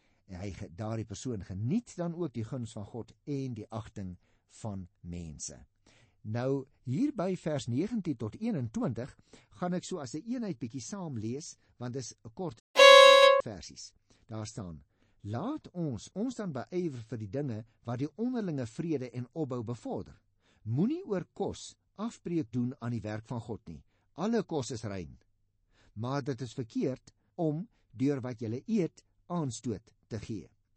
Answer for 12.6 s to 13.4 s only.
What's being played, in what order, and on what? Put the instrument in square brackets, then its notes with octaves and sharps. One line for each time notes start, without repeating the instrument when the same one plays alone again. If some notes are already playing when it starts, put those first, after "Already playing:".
[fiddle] C5 C#5